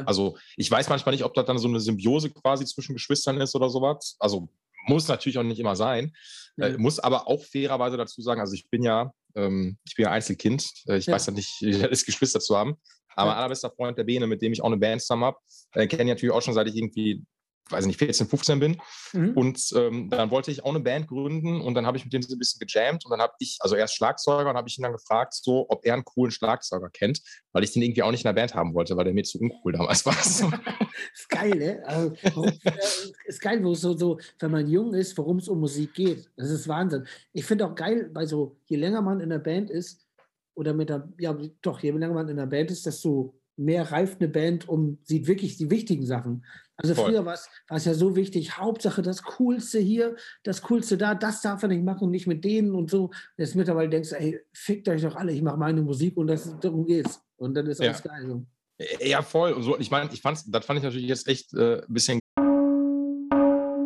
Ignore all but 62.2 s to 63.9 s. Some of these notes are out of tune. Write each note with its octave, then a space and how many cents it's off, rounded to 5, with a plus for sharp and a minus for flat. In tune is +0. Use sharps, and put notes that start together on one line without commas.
C#4 +30
C#4 +25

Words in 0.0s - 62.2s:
also ich weiß manchmal nicht, ob das dann so eine Symbiose quasi zwischen Geschwistern ist oder sowas. Also muss natürlich auch nicht immer sein. Ja. Äh, muss aber auch fairerweise dazu sagen, also ich bin ja, ähm, ich bin ja Einzelkind. Äh, ich ja. weiß ja nicht, wie das ist, Geschwister zu haben. Aber mein allerbester Freund der Bene, mit dem ich auch eine Band zusammen habe, äh, kenne ich natürlich auch schon seit ich irgendwie weiß nicht, 14, 15 bin. Mhm. Und ähm, dann wollte ich auch eine Band gründen und dann habe ich mit dem so ein bisschen gejammt und dann habe ich, also erst Schlagzeuger und habe ich ihn dann gefragt, so, ob er einen coolen Schlagzeuger kennt, weil ich den irgendwie auch nicht in der Band haben wollte, weil der mir zu uncool damals war. Ist geil, ne? Also, ist geil, wo es so, so, wenn man jung ist, worum es um Musik geht. Das ist Wahnsinn. Ich finde auch geil, weil so, je länger man in der Band ist, oder mit der, ja, doch, je länger man in der Band ist, desto mehr reift eine Band um, sieht wirklich die wichtigen Sachen. Also Voll. früher war es ja so wichtig, Hauptsache das Coolste hier, das Coolste da, das darf er nicht machen, nicht mit denen und so. Jetzt mittlerweile denkst du, ey, fickt euch doch alle, ich mache meine Musik und das, darum geht's. Und dann ist alles ja. geil. So. Ja, voll. Und so, ich meine, ich fand's, das fand ich natürlich jetzt echt äh, ein bisschen